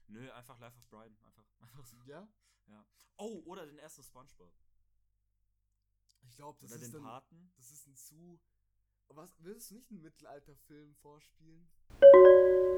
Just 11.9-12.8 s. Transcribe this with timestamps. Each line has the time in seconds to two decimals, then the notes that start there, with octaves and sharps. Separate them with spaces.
12.02 C#5
12.14 F#4
12.25 D5